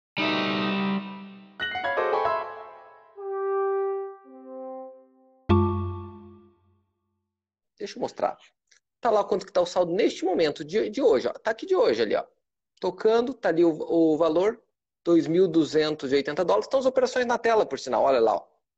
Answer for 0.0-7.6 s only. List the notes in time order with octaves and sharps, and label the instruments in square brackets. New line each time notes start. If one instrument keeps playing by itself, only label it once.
[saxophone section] B2 A3 D#4 [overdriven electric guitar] G3 E5
[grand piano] F#6 A#6 F#7
F#5 C7
C#5 F5 B5 G#6
F#4 G#4 A4 C5 D#5 D6
A4 D#5 G5 G#5 B5 C#6
E5 B5 C6 E6 G#6
[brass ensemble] G4
C4
[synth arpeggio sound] F#2 G#3 F4 A5 C#6 D6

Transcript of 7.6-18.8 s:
Deixa eu mostrar. Tá lá quanto que tá o saldo neste momento de, de hoje, ó. Tá aqui de hoje ali, ó. Tocando, tá ali o, o valor, 2.280 dólares. Estão as operações na tela, por sinal. Olha lá, ó.